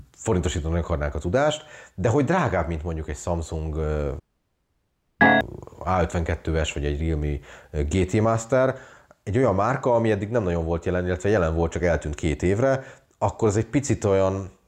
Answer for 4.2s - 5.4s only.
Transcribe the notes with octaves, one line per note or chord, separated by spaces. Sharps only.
G#2 C#3 G#3 A3 F5 F#5 G#6